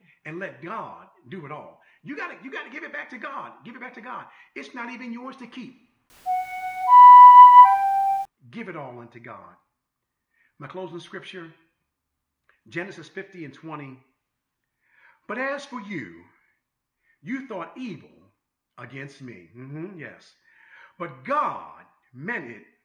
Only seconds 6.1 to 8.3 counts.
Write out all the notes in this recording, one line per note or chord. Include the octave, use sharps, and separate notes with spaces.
F#5
B5
G5